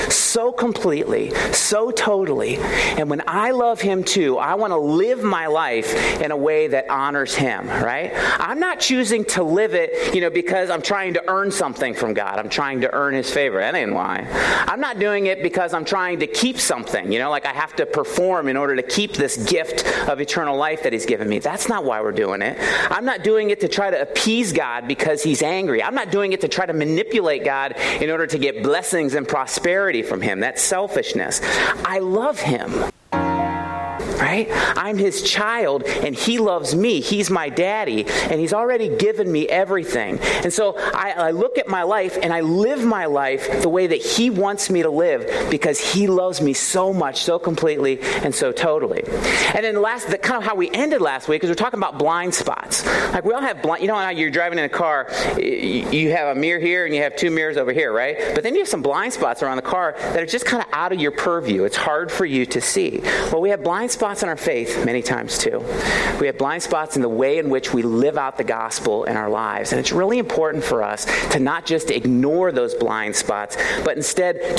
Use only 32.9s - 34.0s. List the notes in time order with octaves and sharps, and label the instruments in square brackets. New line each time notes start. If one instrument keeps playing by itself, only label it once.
[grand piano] F2 D#3 C#4 F4 A#4 [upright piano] A#5
[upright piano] F5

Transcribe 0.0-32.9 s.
so completely, so totally. And when I love Him too, I want to live my life in a way that honors Him, right? I'm not choosing to live it, you know, because I'm trying to earn something from God. I'm trying to earn His favor. That ain't why. I'm not doing it because I'm trying to keep something, you know, like I have to perform in order to keep this gift of eternal life that He's given me. That's not why we're doing it. I'm not doing it to try to appease God because He's angry. I'm not doing it to try to manipulate God in order to get blessings and prosperity from Him. That's selfishness. I love Him,